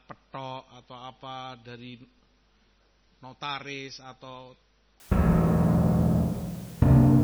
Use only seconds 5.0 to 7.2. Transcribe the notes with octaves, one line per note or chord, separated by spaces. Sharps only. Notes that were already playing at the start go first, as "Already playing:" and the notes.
E1 A1 D#2 F#3
F#2 C3 A#3 D4